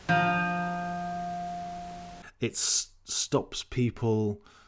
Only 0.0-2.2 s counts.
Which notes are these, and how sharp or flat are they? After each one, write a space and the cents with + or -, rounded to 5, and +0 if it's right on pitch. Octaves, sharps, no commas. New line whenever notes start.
F3 +10 A#5 +5